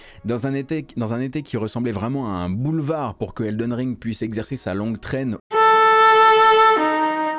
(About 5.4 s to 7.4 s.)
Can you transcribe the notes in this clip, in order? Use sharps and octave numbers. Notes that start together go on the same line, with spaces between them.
A4
D#4